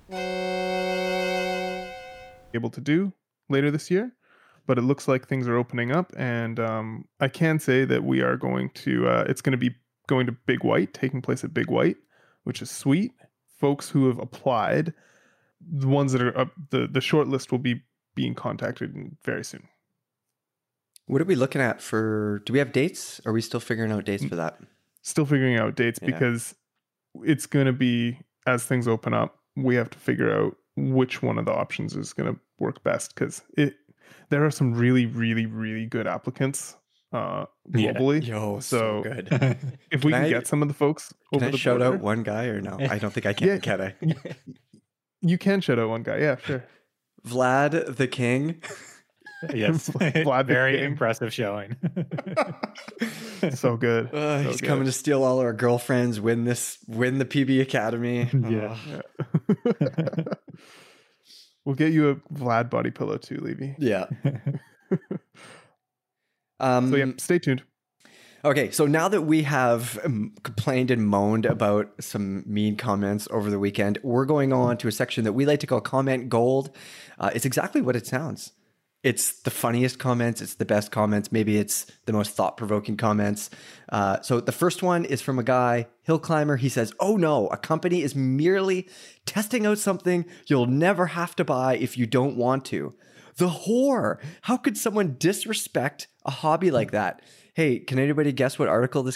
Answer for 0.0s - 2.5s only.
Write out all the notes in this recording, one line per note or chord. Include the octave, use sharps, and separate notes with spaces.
F#3 C5 F#5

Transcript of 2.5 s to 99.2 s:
able to do later this year. But it looks like things are opening up, and um, I can say that we are going to. Uh, it's going to be going to Big White, taking place at Big White, which is sweet. Folks who have applied, the ones that are up, the the short list will be being contacted very soon. What are we looking at for do we have dates? Are we still figuring out dates mm. for that? Still figuring out dates Yeah. because it's going to be as things open up, we have to figure out which one of the options is going to work best because it there are some really really really good applicants uh Yeah. globally. Yo, so good. If we Can can I- get some of the folks Can over I the shout border, out one guy or no? I don't think I can, Yeah. can I? you can shout out one guy. Yeah, sure. Vlad the King. yes. Vlad Very King. impressive showing. so good. Uh, So he's good. coming to steal all our girlfriends, win this, win the PB Academy. Yeah. Oh, we'll get you a Vlad body pillow too, Levy. yeah. Um, So yeah, stay tuned. Okay, so now that we have um, complained and moaned about some mean comments over the weekend, we're going on to a section that we like to call comment gold. Uh, it's exactly what it sounds. It's the funniest comments. It's the best comments. Maybe it's the most thought provoking comments. Uh, so the first one is from a guy, Hill Climber. He says, Oh no, a company is merely testing out something you'll never have to buy if you don't want to. The whore. How could someone disrespect a hobby like that? Hey, can anybody guess what article this